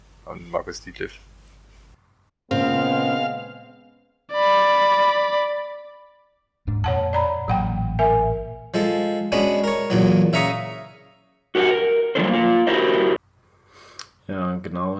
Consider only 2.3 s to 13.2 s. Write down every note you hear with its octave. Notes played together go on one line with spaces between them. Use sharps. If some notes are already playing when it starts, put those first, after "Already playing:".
A#2 C#3 G#3 B3 C4 F5
D5 B5
D#1 G#2 D4
F2 A#2 C#5 F#5 A5
D5 A#5 B5
A1 A#2 F#3 F#5 G5
A#4 E5 G#5
F3 G#3 A4
G#3 B3 C#4 D4 F#4
A#4 C#5
E2 A#2 F#3
C#3 E5 F5 A#5 C#6 D#6
F#4 G4 A#4 D#5 F#5
A#4
F3 G3 A#3 D4 A4 C5
A#3 F4
E4 F#4 G4 A#4 C5 D#5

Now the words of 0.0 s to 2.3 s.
und Markus Dietliff.